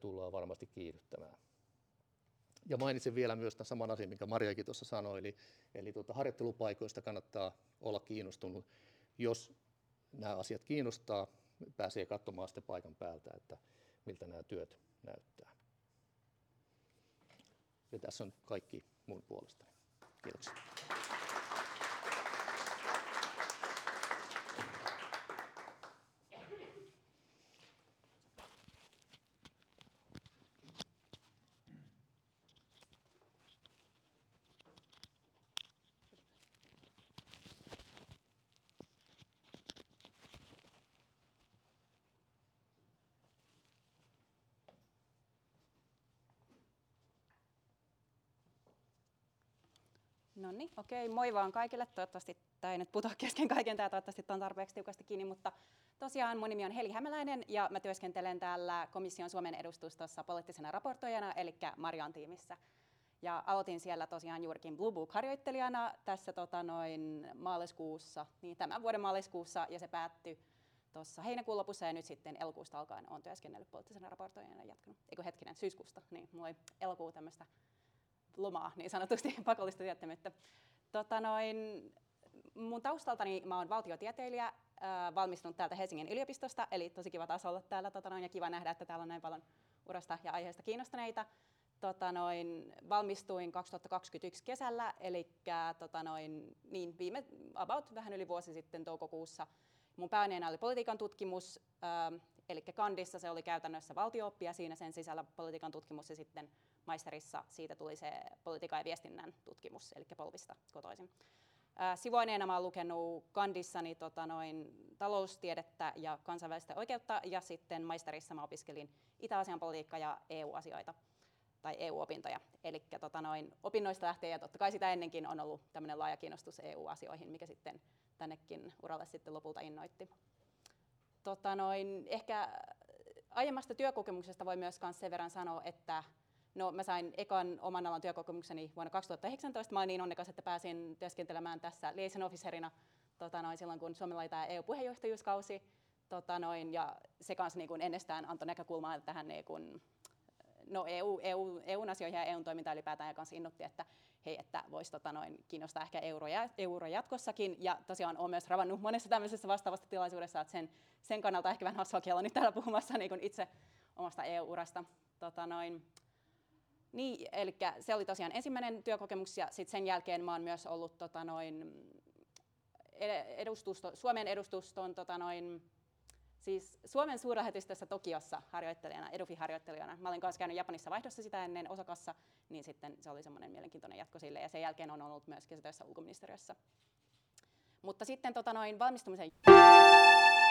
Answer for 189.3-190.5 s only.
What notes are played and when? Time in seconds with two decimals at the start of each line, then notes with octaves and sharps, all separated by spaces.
189.47 F4 G4 A5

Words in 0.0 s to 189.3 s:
tullaan varmasti kiihdyttämään. Ja mainitsen vielä myös tämän saman asian, minkä Mariakin tuossa sanoi, eli, eli tuota, harjoittelupaikoista kannattaa olla kiinnostunut. Jos nämä asiat kiinnostaa, pääsee katsomaan sitten paikan päältä, että miltä nämä työt näyttää. Ja tässä on kaikki mun puolestani. Kiitoksia. Okei, moi vaan kaikille. Toivottavasti tämä ei nyt putoa kesken kaiken, tämä toivottavasti on tarpeeksi tiukasti kiinni, mutta tosiaan mun nimi on Heli Hämäläinen ja mä työskentelen täällä komission Suomen edustustossa poliittisena raportoijana, eli Marian tiimissä. Ja aloitin siellä tosiaan juurikin Blue Book-harjoittelijana tässä tota noin maaliskuussa, niin tämän vuoden maaliskuussa, ja se päättyi tuossa heinäkuun lopussa ja nyt sitten elokuusta alkaen olen työskennellyt poliittisena raportoijana ja jatkanut, eikö hetkinen, syyskuusta, niin mulla oli elokuu tämmöistä lomaa niin sanotusti pakollista työttömyyttä. Tota noin, mun taustaltani mä oon valtiotieteilijä äh, valmistunut täältä Helsingin yliopistosta, eli tosi kiva taas olla täällä tota noin, ja kiva nähdä, että täällä on näin paljon urasta ja aiheesta kiinnostuneita. Tota noin, valmistuin 2021 kesällä, eli tota noin, niin viime, about vähän yli vuosi sitten toukokuussa. Mun pääaineena oli politiikan tutkimus, äh, eli kandissa se oli käytännössä valtiooppia siinä sen sisällä politiikan tutkimus ja sitten maisterissa siitä tuli se politiikan ja viestinnän tutkimus, eli polvista kotoisin. Sivuaineena olen lukenut kandissani tota noin, taloustiedettä ja kansainvälistä oikeutta ja sitten maisterissa mä opiskelin Itä-Asian politiikkaa ja EU-asioita tai EU-opintoja. Eli tota noin, opinnoista lähtien ja totta kai sitä ennenkin on ollut tämmöinen laaja kiinnostus EU-asioihin, mikä sitten tännekin uralle sitten lopulta innoitti. Tota noin, ehkä aiemmasta työkokemuksesta voi myös sen verran sanoa, että No, mä sain ekan oman alan työkokemukseni vuonna 2019. Mä olin niin onnekas, että pääsin työskentelemään tässä liaison officerina tota noin, silloin, kun Suomella oli tämä EU-puheenjohtajuuskausi. Tota noin, ja se kanssa niin kuin ennestään antoi näkökulmaa tähän niin kuin, no EU, EU, EUn asioihin ja EUn toimintaan ylipäätään ja kanssa innotti, että hei, että voisi tota noin, kiinnostaa ehkä euro, euro jatkossakin. Ja tosiaan olen myös ravannut monessa tämmöisessä vastaavassa tilaisuudessa, että sen, sen kannalta ehkä vähän hassua olla nyt täällä puhumassa niin kuin itse omasta EU-urasta. Tota noin, niin, eli se oli tosiaan ensimmäinen työkokemus ja sitten sen jälkeen mä oon myös ollut tota noin, edustusto, Suomen edustuston tota noin, siis Suomen suurlähetystössä Tokiossa harjoittelijana, Edufi-harjoittelijana. Mä olin kanssa käynyt Japanissa vaihdossa sitä ennen Osakassa, niin sitten se oli semmoinen mielenkiintoinen jatko sille ja sen jälkeen on ollut myös kesätöissä ulkoministeriössä. Mutta sitten tota noin, valmistumisen